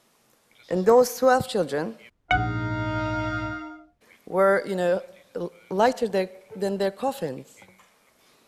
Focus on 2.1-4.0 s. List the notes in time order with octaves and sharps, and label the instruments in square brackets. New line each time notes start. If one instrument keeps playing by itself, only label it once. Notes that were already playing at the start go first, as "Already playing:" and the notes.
[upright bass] A#1 G#2 [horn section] D#4 [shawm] F5 [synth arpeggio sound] F#5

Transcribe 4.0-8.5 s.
were, you know, lighter than their coffins.